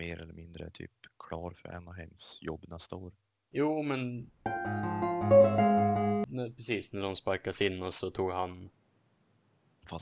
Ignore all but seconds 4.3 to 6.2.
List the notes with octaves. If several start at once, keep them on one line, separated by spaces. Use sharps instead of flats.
F4 G5
G#2
F3
F4
G#2
C#5
C4 E5
G#3 F5
G#2
G#3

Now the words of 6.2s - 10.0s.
när, precis när de sparkas in och så tog han Fast